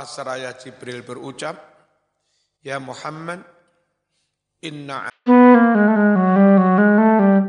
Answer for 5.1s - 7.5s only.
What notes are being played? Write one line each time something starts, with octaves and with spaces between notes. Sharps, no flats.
B3
A#3
G#3
A3
G#3
F#3
G3
F#3
G#3
A3
G3